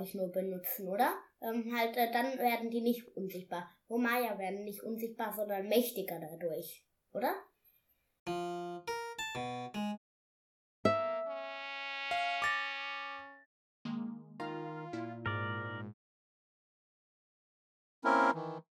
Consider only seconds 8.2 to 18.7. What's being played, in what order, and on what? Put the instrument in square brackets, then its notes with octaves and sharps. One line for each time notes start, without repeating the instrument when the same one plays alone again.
[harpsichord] F3
A#4
A5
B2
G#3
[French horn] A#3 [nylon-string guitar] E5
[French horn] C#4
[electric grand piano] F5
D6 A6 A#6
[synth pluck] D#3 G#3 A#3
[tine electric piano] D#3 A#5 [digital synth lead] F4 [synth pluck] F5
[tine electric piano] A#2 [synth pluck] E4
[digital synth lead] G#2 [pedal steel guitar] A#4 D5
[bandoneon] A#3 C4 C#4 E4 A#4
D#3 E3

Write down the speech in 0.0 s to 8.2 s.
ich, nur benutzen, oder? Ähm, halt, äh, dann werden die nicht unsichtbar. Wo Maya werden nicht unsichtbar, sondern mächtiger dadurch, oder?